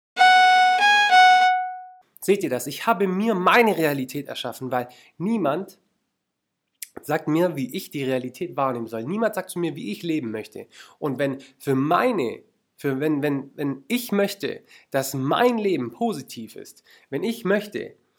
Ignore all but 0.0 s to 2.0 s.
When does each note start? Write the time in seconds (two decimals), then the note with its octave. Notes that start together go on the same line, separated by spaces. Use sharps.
0.18 F#5
0.80 G#5
1.11 F#5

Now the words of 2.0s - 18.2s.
Seht ihr das? Ich habe mir meine Realität erschaffen, weil niemand sagt mir, wie ich die Realität wahrnehmen soll. Niemand sagt zu mir, wie ich leben möchte. Und wenn für meine für wenn, wenn, wenn ich möchte, dass mein Leben positiv ist, wenn ich möchte,